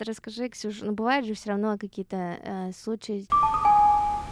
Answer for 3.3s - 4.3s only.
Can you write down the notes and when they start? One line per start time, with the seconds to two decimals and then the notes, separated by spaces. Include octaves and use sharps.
3.32 D6
3.43 A5
3.54 D#6
3.65 G#5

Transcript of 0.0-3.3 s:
расскажи, Ксюша, ну бывают же все равно какие-то э, случаи,